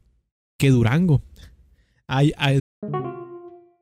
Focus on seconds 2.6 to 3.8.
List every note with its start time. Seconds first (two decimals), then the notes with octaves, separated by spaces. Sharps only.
2.83 G#3
2.88 D3
2.94 F#4
2.99 C3
3.04 F4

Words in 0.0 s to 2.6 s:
que Durango. Hay,